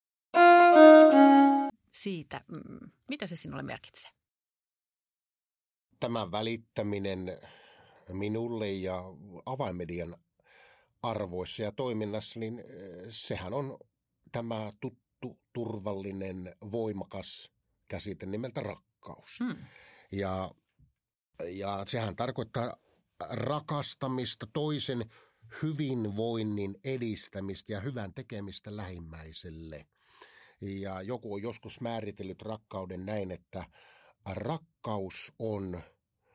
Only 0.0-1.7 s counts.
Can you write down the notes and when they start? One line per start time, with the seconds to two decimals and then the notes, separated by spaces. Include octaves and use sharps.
0.35 F4
0.75 D#4
1.13 C#4